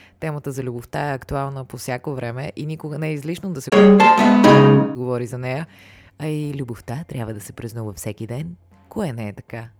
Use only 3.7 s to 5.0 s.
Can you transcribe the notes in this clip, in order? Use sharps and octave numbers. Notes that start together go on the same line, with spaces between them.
G3 G#4 C#5
C5 A5
G#3 B3 E5
B1 C#3 G#3 D#4 B5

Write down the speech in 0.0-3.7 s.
Темата за любовта е актуална по всяко време и никога не е излишно да се